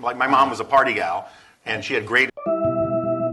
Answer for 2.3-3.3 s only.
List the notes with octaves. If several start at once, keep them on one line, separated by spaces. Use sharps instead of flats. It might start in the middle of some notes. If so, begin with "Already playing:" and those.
D5
G3 E4 E5
B2
B2
G3